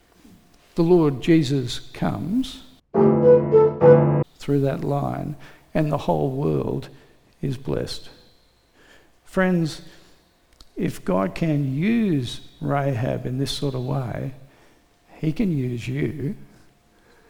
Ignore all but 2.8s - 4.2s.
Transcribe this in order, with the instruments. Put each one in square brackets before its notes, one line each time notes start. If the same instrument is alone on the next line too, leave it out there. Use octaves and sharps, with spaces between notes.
[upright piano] G1 F2 E3 A3 [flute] G4
[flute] B4
A4
[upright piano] G1 F2 E3 A3 [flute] B4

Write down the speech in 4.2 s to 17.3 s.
through that line, and the whole world is blessed. Friends, if God can use Rahab in this sort of way, he can use you.